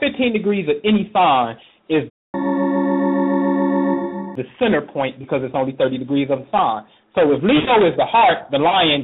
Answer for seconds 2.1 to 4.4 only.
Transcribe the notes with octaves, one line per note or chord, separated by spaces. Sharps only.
G3 C#4 F4 C#5 A5 A#5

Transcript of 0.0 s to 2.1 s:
15 degrees of any sign is